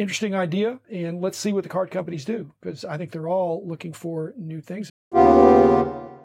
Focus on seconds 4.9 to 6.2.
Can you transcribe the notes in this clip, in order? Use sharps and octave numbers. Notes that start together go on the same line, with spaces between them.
D#2 C#3 B3 F4 G4